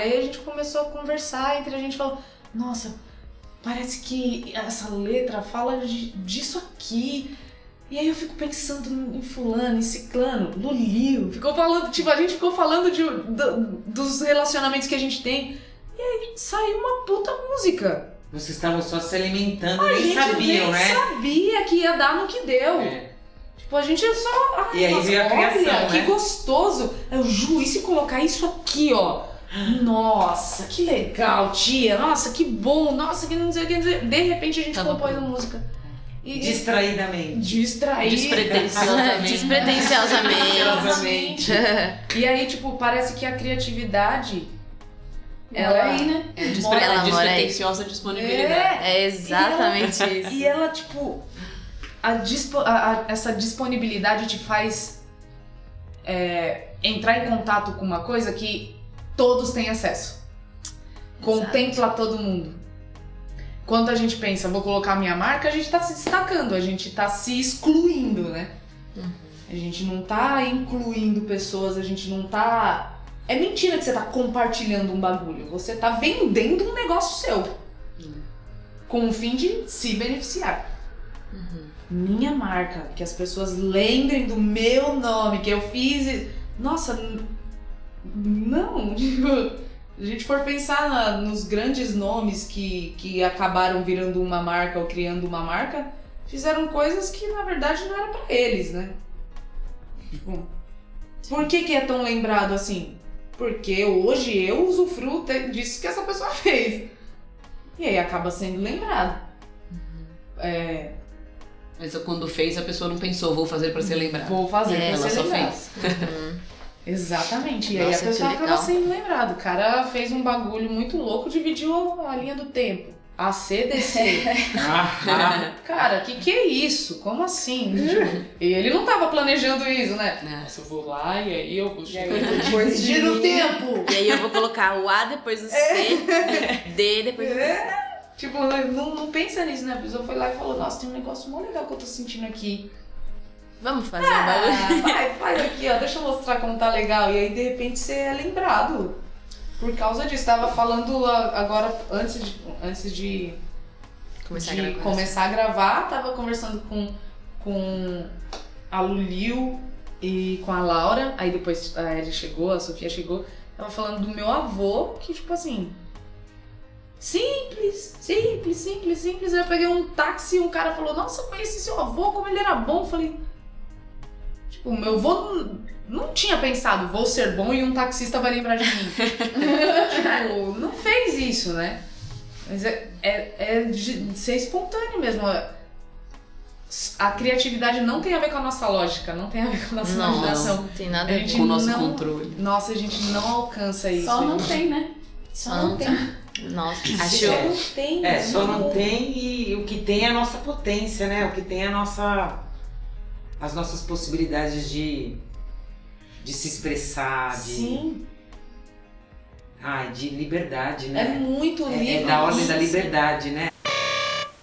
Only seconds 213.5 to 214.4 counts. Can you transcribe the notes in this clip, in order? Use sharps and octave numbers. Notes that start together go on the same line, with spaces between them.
C#5 D5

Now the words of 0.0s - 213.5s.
E aí a gente começou a conversar entre a gente falou, nossa, parece que essa letra fala de- disso aqui. E aí eu fico pensando em fulano, em ciclano, no Lio. Ficou falando, tipo, a gente ficou falando de, do- dos relacionamentos que a gente tem. E aí saiu uma puta música. Vocês estavam só se alimentando, A nem gente sabiam, nem né? sabia que ia dar no que deu. É. Tipo, a gente só. Ai, E aí nossa, veio a olha, criação, que né? gostoso. Eu Ju, e se colocar isso aqui, ó? Nossa, que legal, tia. Nossa, que bom. Nossa, que não sei o que. De repente a gente Tava compôs a música. E Distraidamente. distrair. Despretensiosamente. Despretensiosamente. E aí, tipo, parece que a criatividade. Ela Ela aí, né? Despre Ela aí. despretensiosa disponibilidade. É exatamente isso. E ela, tipo, a dispo- a- a- essa disponibilidade te faz é, entrar em contato com uma coisa que todos têm acesso. Contempla todo mundo. Quando a gente pensa, vou colocar minha marca, a gente tá se destacando, a gente tá se excluindo, né? A gente não tá incluindo pessoas, a gente não tá. É mentira que você tá compartilhando um bagulho. Você tá vendendo um negócio seu. Com o fim de se beneficiar. Minha marca, que as pessoas lembrem do meu nome, que eu fiz. Nossa, não, tipo, a gente for pensar na- nos grandes nomes que, que acabaram virando uma marca ou criando uma marca, fizeram coisas que na verdade não era pra eles, né? Tipo, por que, que é tão lembrado assim? Porque hoje eu usufruo disso que essa pessoa fez. E aí acaba sendo lembrado. É, Mas quando fez, a pessoa não pensou, vou fazer pra ser lembrada. vou fazer É, pra ela ser só lembrado. fez. Uhum. Exatamente. E aí Nossa, a que pessoa acaba sendo lembrado. O cara fez um bagulho muito louco, dividiu a linha do tempo. ACDC. Ah, cara, que que é isso? Como assim? E ele não tava planejando isso, né? Né? Nossa, eu vou lá e aí eu vou E aí depois de dividir o mim- tempo. E aí eu vou colocar o A depois o C, D depois o C. É. Tipo, não, não pensa nisso, né? A pessoa foi lá e falou, nossa, tem um negócio mó legal que eu tô sentindo aqui. Vamos fazer um bagulho. Ah, vai, faz aqui, ó, deixa eu mostrar como tá legal. E aí, de repente, você é lembrado. Por causa disso. Tava falando a- agora, antes de, antes de, Começar a de gravar. começar a gravar, tava conversando com, com a Lulio e com a Laura. Aí depois a Ellie chegou, a Sofia chegou. Tava falando do meu avô, que tipo assim. Simples, simples, simples, simples. Aí eu peguei um táxi e um cara falou: Nossa, eu conheci seu avô, como ele era bom. Eu falei. Tipo, meu avô não tinha pensado, vou ser bom e um taxista vai lembrar de mim. tipo, não fez isso, né? Mas é, é, é de ser espontâneo mesmo. A criatividade não tem a ver com a nossa lógica, não tem a ver com a nossa Nossa, imaginação. não tem nada A ver. Com o nosso não- controle. Nossa, a gente não alcança isso. Só não gente. tem, né? Só não tem. Nossa, acho. Só não tem. é, só não Não. tem e o que tem é a nossa potência, né? O que tem é a nossa. As nossas possibilidades de. de se expressar, de. Sim, Ai, de liberdade, é né? muito É, livre. é da ordem da liberdade, né?